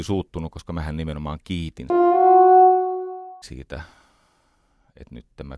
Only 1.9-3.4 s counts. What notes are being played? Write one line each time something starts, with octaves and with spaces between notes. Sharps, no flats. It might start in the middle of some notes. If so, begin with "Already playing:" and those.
Already playing: F4
F#4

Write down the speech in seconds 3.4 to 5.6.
siitä, että nyt tämä